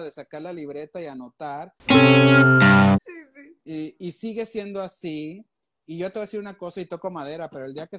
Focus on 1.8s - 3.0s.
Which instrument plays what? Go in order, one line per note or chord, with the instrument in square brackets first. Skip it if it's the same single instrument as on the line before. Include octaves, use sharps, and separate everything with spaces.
[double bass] C3 [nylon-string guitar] C4 A4 [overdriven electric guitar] C#4
[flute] F6
[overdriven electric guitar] G2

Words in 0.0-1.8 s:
de sacar la libreta y anotar.